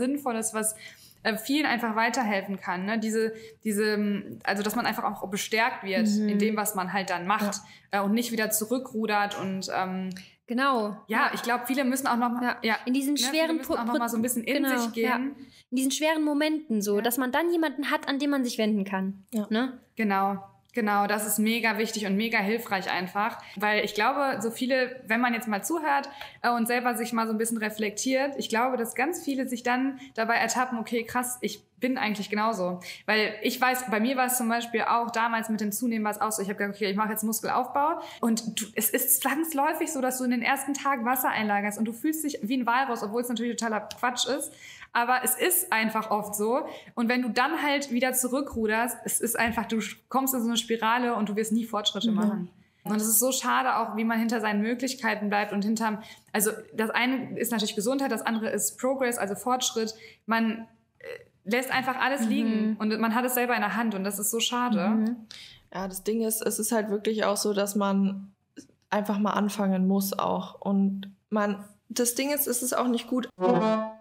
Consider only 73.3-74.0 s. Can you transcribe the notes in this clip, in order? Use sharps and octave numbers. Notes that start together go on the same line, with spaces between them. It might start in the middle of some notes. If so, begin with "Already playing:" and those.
F#3
B3
F3
A3